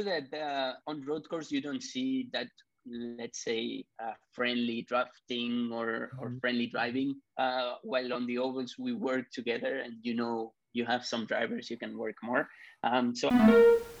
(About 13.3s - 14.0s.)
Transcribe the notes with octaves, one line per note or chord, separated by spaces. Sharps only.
B3
A3
A#4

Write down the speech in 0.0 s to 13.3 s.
that uh, on road course you don't see that let's say uh, friendly drafting or, or mm-hmm. friendly driving uh, while on the ovals we work together and you know you have some drivers you can work more um, so